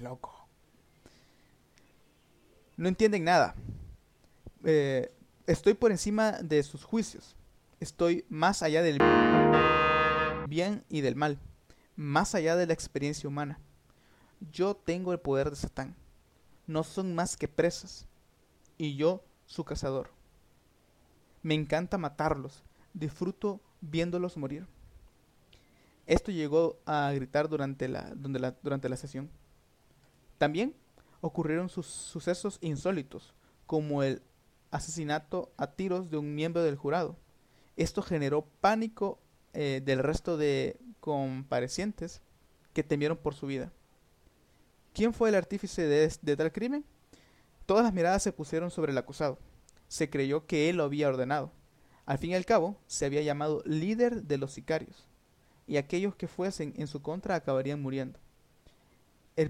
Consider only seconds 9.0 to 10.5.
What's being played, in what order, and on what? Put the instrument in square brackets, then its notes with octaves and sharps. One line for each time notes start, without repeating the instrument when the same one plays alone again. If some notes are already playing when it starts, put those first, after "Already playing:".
Already playing: [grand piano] D#2 D#3 G#3 F4 A#4 [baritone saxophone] A#2
[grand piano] D#2
D#3 G#3 F4 A#4
[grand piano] C#2 [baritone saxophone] D#3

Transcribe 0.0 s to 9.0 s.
loco. No entienden nada. Eh, estoy por encima de sus juicios. Estoy más allá del